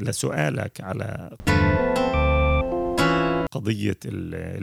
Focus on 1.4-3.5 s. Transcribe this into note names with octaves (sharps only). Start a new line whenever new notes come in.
E2 G2 D3 F3 A3 B4
B3
C4
D2 D6
F4
E3 C#4 E4